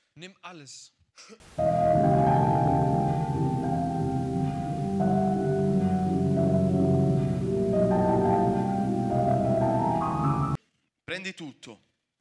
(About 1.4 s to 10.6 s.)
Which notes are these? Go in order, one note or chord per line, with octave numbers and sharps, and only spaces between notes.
E1 D#5 F5
D#5 F5
D#2 C#3 E3 G#3
F5 G5
G#5
E1 G5 A5
D#2 C#3 E3 G#3
E1
E2 C3
E1 F5 G5
E2 C3
G1
G2 D3 G3
G1 E5 F#5
G2 D3 G3
F#2
C#3 E3 G3
F#2 E5
C#3 E3 G3
B1
A#2 G3
B1 D#5
G5 A5
A#2 G3 G5 A5
F5 G5
C2
B2 G#3
C2 D#5 F5
E5
B2 G#3 E5
G5 A5
E1 G#5 A#5
C#6 D#6
D2 C#3
D6 E6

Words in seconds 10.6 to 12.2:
Prendi tutto.